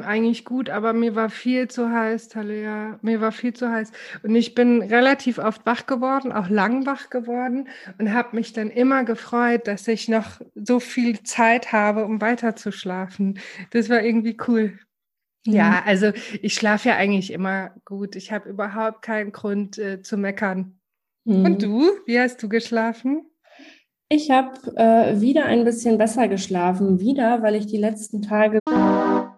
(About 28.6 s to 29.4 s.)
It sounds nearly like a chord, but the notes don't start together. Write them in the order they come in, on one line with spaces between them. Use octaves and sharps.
D#4 B3 G3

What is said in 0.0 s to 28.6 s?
eigentlich gut, aber mir war viel zu heiß, Talia. Mir war viel zu heiß. Und ich bin relativ oft wach geworden, auch lang wach geworden und habe mich dann immer gefreut, dass ich noch so viel Zeit habe, um weiter zu schlafen. Das war irgendwie cool. Ja, mhm. also ich schlafe ja eigentlich immer gut. Ich habe überhaupt keinen Grund äh, zu meckern. Mhm. Und du, wie hast du geschlafen? Ich habe äh, wieder ein bisschen besser geschlafen, wieder, weil ich die letzten Tage